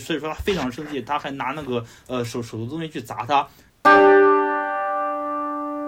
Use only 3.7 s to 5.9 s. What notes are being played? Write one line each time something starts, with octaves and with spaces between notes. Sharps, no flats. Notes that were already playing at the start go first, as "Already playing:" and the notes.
D4 G4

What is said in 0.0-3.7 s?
所以说他非常生气，他还拿那个呃手手头东西去砸他。